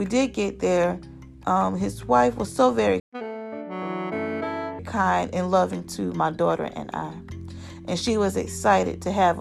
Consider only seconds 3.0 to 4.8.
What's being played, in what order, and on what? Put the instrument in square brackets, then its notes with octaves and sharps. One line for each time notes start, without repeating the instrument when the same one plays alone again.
[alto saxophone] B3
[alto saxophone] A3 [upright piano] A4
[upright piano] D4
[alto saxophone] F#3
[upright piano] E3
[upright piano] F#2 [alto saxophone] A3
[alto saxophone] E4 [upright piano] A4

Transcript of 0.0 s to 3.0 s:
did get there. Um, his wife was so very